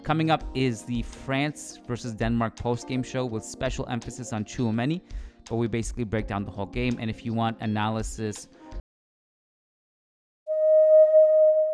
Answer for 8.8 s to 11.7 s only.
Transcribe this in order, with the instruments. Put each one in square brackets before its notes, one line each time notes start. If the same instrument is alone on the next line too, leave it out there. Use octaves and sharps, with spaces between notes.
[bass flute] D#5